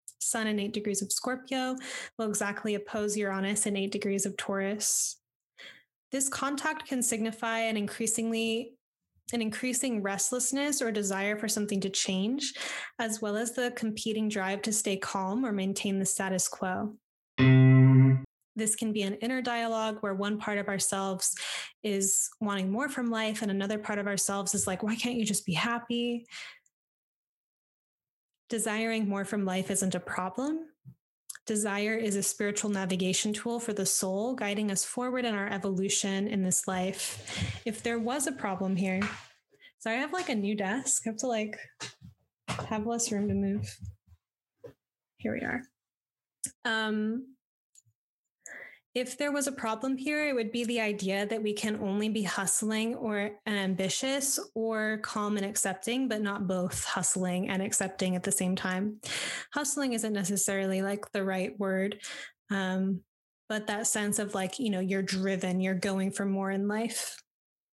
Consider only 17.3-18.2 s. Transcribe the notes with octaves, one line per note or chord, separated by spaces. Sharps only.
C3